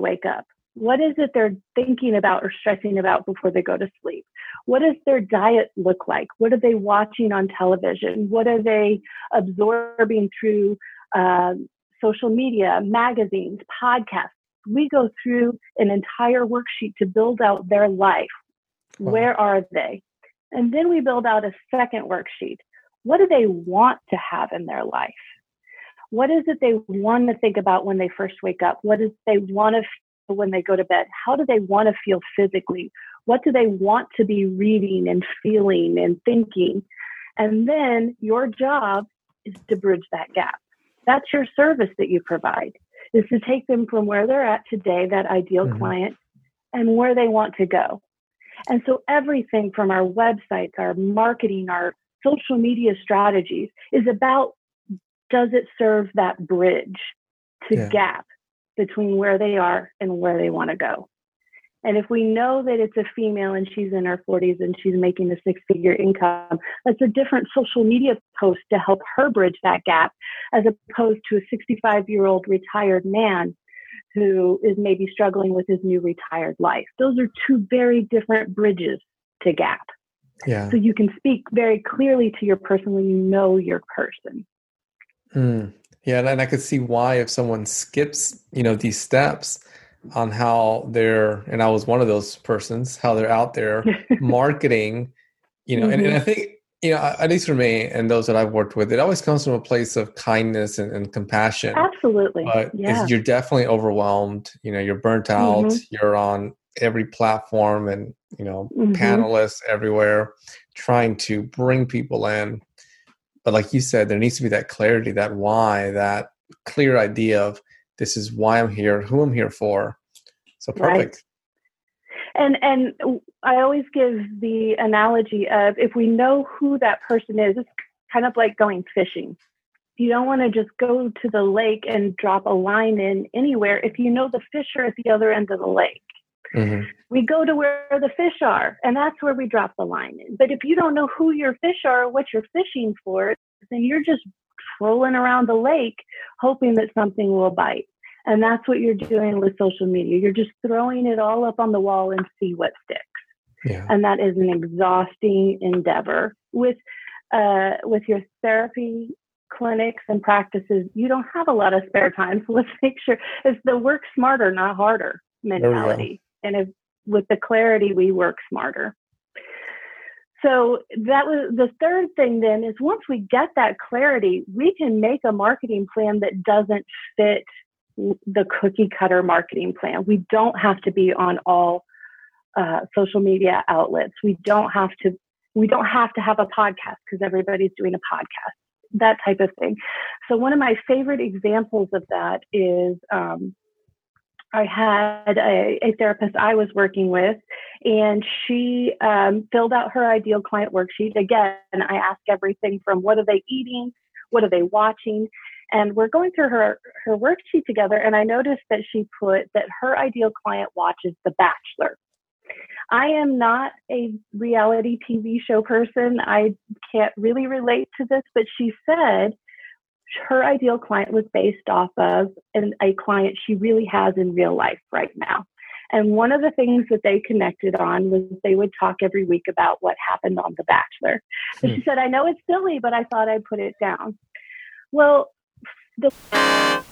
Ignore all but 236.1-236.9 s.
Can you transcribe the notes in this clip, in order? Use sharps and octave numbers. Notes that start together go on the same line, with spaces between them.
D#3 F3 G#3 C#4 C5 D5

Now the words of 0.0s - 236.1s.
wake up? What is it they're thinking about or stressing about before they go to sleep? What does their diet look like? What are they watching on television? What are they absorbing through uh, social media, magazines, podcasts? We go through an entire worksheet to build out their life. Wow. Where are they? And then we build out a second worksheet what do they want to have in their life? What is it they want to think about when they first wake up? What do they want to when they go to bed? How do they want to feel physically? What do they want to be reading and feeling and thinking? And then your job is to bridge that gap. That's your service that you provide is to take them from where they're at today, that ideal mm-hmm. client, and where they want to go. And so everything from our websites, our marketing, our social media strategies is about does it serve that bridge to yeah. gap between where they are and where they want to go. And if we know that it's a female and she's in her 40s and she's making a six figure income, that's a different social media post to help her bridge that gap as opposed to a 65 year old retired man who is maybe struggling with his new retired life. Those are two very different bridges to gap. Yeah. So you can speak very clearly to your person when you know your person. Mm. Yeah, and I could see why if someone skips, you know, these steps on how they're, and I was one of those persons, how they're out there marketing you know, mm-hmm. and, and I think you know, at least for me and those that I've worked with, it always comes from a place of kindness and, and compassion. Absolutely. But yeah. you're definitely overwhelmed. You know, you're burnt out. Mm-hmm. You're on every platform and, you know, mm-hmm. panelists everywhere trying to bring people in. But like you said, there needs to be that clarity, that why, that clear idea of this is why I'm here, who I'm here for. So perfect. Right. And and I always give the analogy of if we know who that person is, it's kind of like going fishing. You don't want to just go to the lake and drop a line in anywhere if you know the fish are at the other end of the lake. Mm-hmm. We go to where the fish are, and that's where we drop the line in. But if you don't know who your fish are or what you're fishing for, then you're just trolling around the lake hoping that something will bite. And that's what you're doing with social media. You're just throwing it all up on the wall and see what sticks. Yeah. And that is an exhausting endeavor. With uh, with your therapy clinics and practices, you don't have a lot of spare time. So let's make sure it's the work smarter, not harder mentality. And if with the clarity, we work smarter. So that was the third thing then is once we get that clarity, we can make a marketing plan that doesn't fit the cookie cutter marketing plan. We don't have to be on all uh, social media outlets. We don't have to we don't have to have a podcast because everybody's doing a podcast. That type of thing. So one of my favorite examples of that is um, I had a, a, therapist I was working with, and she um, filled out her ideal client worksheet. Again, I ask everything from what are they eating, what are they watching, and we're going through her her worksheet together. And I noticed that she put that her ideal client watches The Bachelor. I am not a reality TV show person. I can't really relate to this, but she said her ideal client was based off of an, a client she really has in real life right now. And one of the things that they connected on was they would talk every week about what happened on The Bachelor. And she hmm. said, I know it's silly, but I thought I'd put it down. Well, the